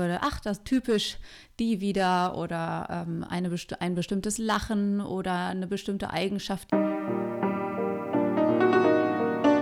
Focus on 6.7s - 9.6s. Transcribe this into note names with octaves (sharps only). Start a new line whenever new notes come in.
G3 D#4
A#2
G3
A#3
A#2 D4
D#4
A#2
F#4
F#4
A#3 D#4
A#3
D4